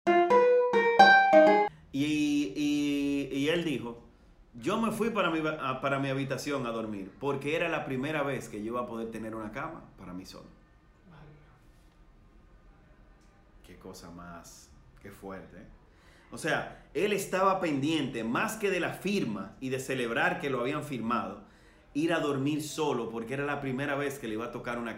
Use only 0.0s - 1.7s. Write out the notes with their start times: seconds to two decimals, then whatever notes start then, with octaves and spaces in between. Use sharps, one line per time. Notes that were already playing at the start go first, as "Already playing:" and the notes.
0.07 F4
0.30 B4
0.73 A#4
0.99 G5
1.33 D#4
1.47 G#4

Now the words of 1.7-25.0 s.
Y, él dijo, yo me fui para mi, para mi habitación a dormir, porque era la primera vez que yo iba a poder tener una cama para mí solo. Qué cosa más, qué fuerte. ¿eh? O sea, él estaba pendiente más que de la firma y de celebrar que lo habían firmado, ir a dormir solo porque era la primera vez que le iba a tocar una